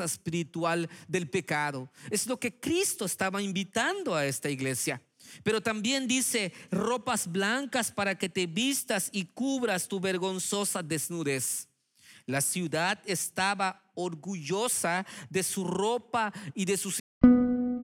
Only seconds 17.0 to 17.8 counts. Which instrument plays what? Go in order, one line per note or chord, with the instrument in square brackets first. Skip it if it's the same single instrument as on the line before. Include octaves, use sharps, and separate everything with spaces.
[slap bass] B3